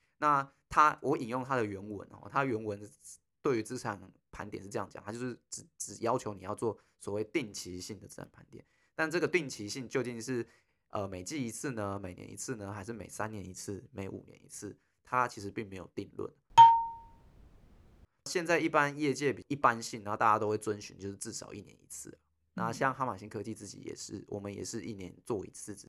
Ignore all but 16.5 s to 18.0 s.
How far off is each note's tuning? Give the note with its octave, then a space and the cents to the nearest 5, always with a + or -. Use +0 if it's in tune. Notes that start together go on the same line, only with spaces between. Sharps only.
A#5 -25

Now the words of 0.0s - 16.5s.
那他我引用他的原文哦，他原文。对于资产盘点是这样讲，他就是只只要求你要做所谓定期性的资产盘点，但这个定期性究竟是呃每季一次呢，每年一次呢，还是每三年一次，每五年一次？它其实并没有定论。